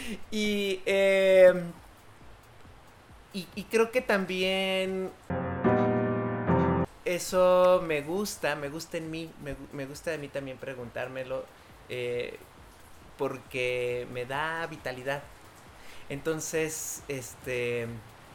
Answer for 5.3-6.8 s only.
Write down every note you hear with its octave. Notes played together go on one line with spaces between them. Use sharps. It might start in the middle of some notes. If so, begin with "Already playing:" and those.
Already playing: F#1 F2 C3
A#2 G3 B3 D#4
F1 F2 C3 E3 G3